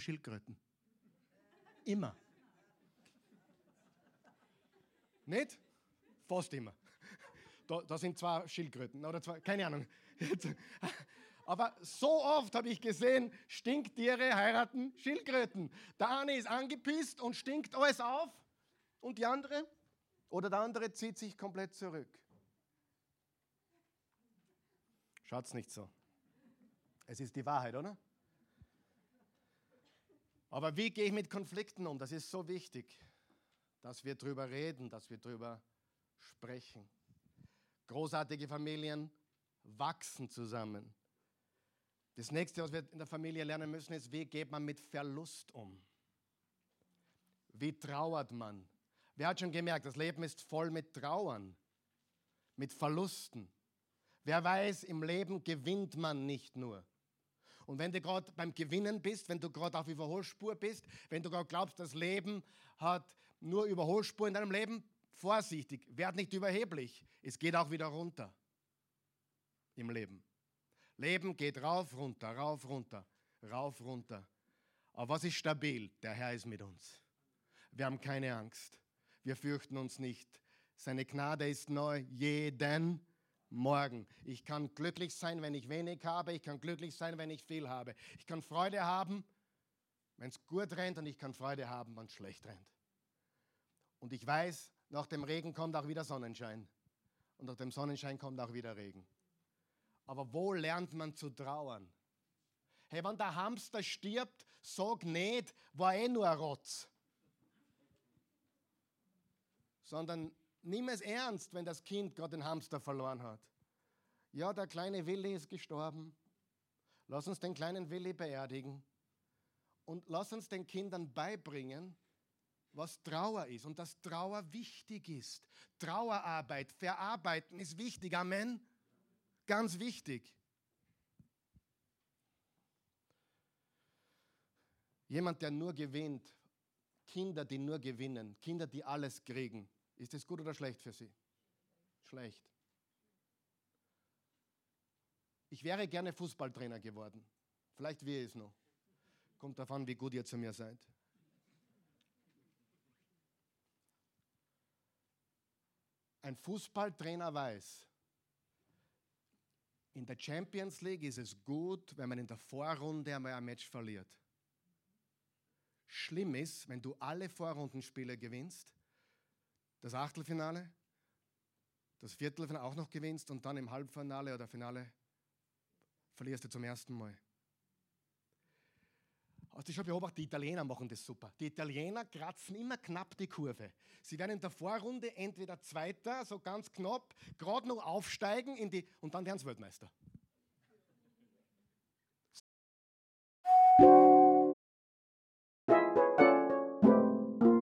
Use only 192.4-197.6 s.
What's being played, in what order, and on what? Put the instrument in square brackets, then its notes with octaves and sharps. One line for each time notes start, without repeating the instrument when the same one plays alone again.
[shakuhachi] F#5
[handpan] D4 F#4 C5
[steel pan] E4 F4 G#4 D#5 E5
G#4 B4 C#5
C#4 F4 A4 D5 F#5
C#5
G#3 A3 C4 G4 B4
A#3 F4